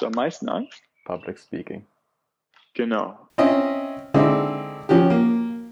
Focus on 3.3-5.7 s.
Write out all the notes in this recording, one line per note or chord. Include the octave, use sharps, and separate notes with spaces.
C4 C#4 D#5 E5
D3 G#3 C4 D#4 E4
F3 C#4 F#4 G4
A#3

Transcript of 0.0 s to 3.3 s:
du am meisten Angst? Public Speaking. Genau.